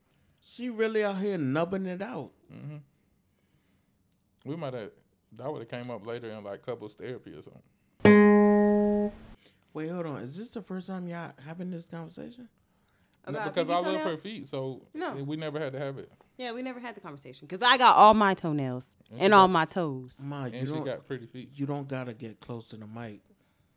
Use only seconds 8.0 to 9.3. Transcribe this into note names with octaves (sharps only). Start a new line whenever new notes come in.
G#3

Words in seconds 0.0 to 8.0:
She really out here nubbing it out. Mm-hmm. We might have. That would have came up later in like couples therapy or something.